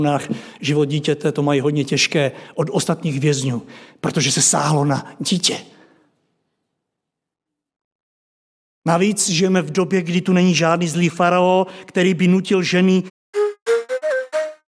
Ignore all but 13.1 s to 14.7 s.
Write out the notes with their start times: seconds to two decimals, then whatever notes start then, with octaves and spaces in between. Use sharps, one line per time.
13.35 G#4
13.67 A#4
13.90 C5
14.03 D#5
14.11 C5
14.33 D#5